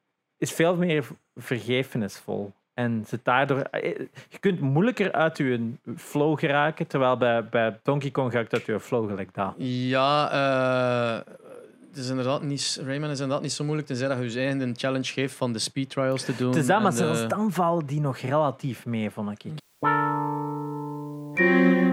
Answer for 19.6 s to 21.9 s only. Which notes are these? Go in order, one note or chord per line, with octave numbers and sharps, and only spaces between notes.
D3 A4 A#4
F#3 C4 F4 A#6 D7